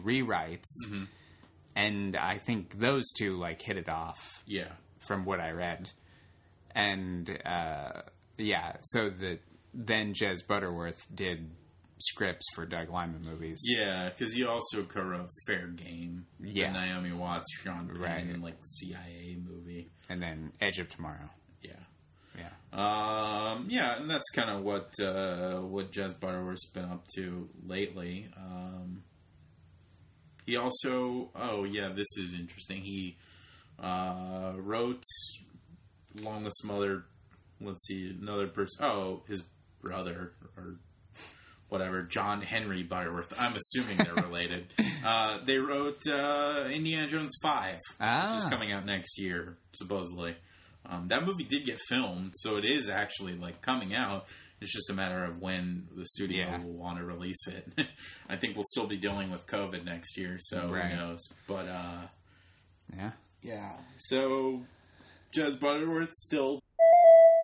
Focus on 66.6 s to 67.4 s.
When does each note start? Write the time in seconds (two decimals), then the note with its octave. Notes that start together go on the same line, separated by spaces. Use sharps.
66.79 E5
66.93 F5
67.04 E5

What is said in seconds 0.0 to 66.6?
rewrites, and I think those two like hit it off Yeah. from what I read. And uh, yeah, so the then Jez Butterworth did scripts for Doug Liman movies. Yeah, because he also co-wrote Fair Game. Yeah. Naomi Watts, Sean Penn, Right. like CIA movie. And then Edge of Tomorrow. Yeah. Yeah. Um, yeah, and that's kind of what uh, what Jez Butterworth's been up to lately. Um, he also, oh yeah, this is interesting. He uh, wrote along with some other, let's see, another person. Oh, his brother or whatever, John Henry Butterworth. I'm assuming they're related. uh, they wrote uh, Indiana Jones Five, which is Ah. coming out next year, supposedly. Um, that movie did get filmed, so it is actually like coming out. It's just a matter of when the studio Yeah. will want to release it. I think we'll still be dealing with COVID next year, so Right. who knows? But uh, Yeah. yeah, so Jez Butterworth's still